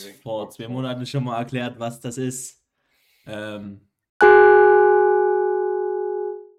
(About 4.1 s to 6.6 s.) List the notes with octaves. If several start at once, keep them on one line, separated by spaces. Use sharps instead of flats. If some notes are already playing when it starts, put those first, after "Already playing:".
F#4 G#4 G#5 F#6